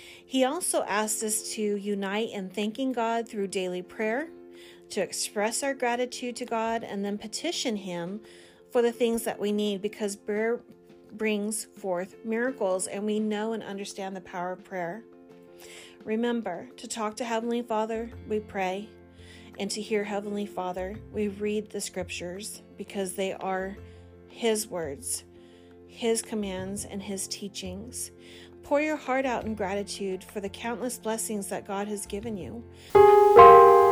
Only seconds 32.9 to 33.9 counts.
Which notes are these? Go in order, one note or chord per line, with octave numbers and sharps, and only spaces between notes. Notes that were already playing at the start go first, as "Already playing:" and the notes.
G4 G#4
G4 A#4 F5 C6